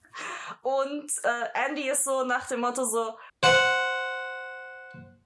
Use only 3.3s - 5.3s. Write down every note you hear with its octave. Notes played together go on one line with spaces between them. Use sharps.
C5 F#5